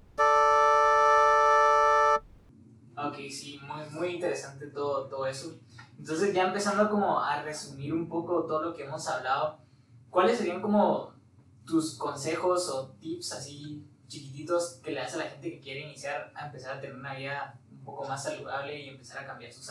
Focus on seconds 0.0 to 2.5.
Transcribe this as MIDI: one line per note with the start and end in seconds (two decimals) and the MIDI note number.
0.19 2.15 69
0.19 2.15 74